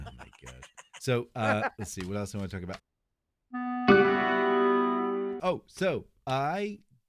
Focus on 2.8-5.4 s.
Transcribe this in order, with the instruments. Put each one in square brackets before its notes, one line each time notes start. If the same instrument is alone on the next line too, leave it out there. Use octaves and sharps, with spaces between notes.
[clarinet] B3
[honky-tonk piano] G3 [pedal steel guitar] F#4 D6 F#6
[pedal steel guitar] E4 F#4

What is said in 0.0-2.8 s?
Oh my gosh. So uh, let's see what else do I want to talk about.